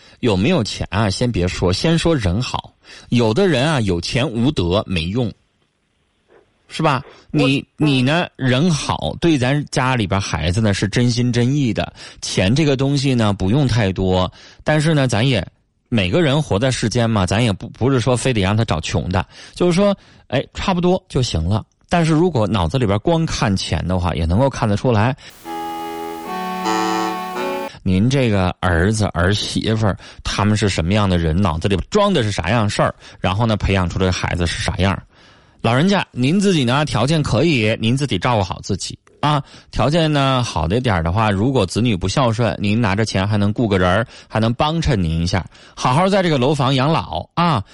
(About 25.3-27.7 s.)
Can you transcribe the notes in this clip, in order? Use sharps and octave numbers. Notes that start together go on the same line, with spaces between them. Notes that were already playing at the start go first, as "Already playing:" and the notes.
E2 G#4
F#3 A3 F#4
A2
B2 A3 C#4